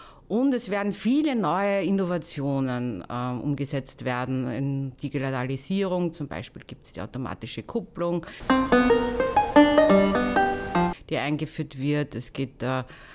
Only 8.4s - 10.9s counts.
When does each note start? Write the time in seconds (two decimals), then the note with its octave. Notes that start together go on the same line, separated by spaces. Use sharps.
8.50 C4
8.72 B3
8.90 A#4
9.20 C5
9.36 G#5
9.56 D4
9.78 D#5
9.89 G3
10.15 B3
10.36 G4
10.75 F3